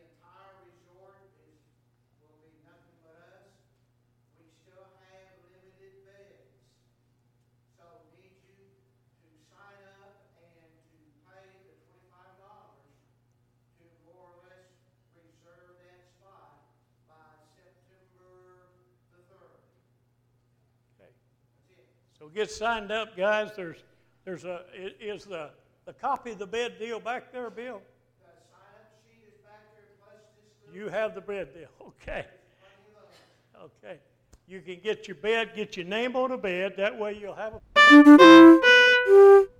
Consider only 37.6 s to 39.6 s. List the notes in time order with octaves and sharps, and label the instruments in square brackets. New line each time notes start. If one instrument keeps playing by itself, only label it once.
[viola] D5
[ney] D4
D4
[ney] E4 F#4 [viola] C5
[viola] B4
[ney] G4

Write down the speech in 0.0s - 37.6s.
entire resort is, will be nothing but us, we still have limited beds. So need you to sign up and to pay the twenty-five dollars to more or less reserve that spot by September the third. Okay. That's it. Get signed up, guys. There's, there's a, is the, the copy of the bed deal back there, Bill? The sign-up sheet is back there plus. You have the bed deal. Okay. Okay. You can get your bed, get your name on a bed. That way you'll have a